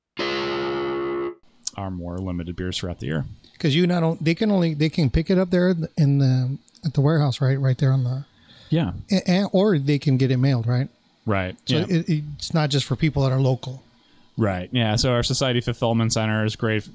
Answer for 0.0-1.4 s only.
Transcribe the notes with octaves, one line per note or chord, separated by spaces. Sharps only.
F4 G#4 C#5